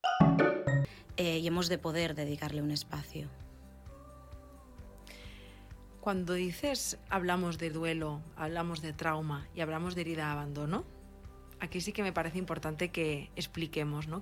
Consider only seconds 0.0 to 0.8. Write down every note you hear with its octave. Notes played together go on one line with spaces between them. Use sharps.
F5 F#5 D#6 F6
D3 E3 F#3 G#3 C#4
D#4 F4 F#4 A4 C#5 D5
C#3 A#6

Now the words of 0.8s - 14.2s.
eh, y hemos de poder dedicarle un espacio. Cuando dices hablamos de duelo, hablamos de trauma y hablamos de herida de abandono, aquí sí que me parece importante que expliquemos ¿no?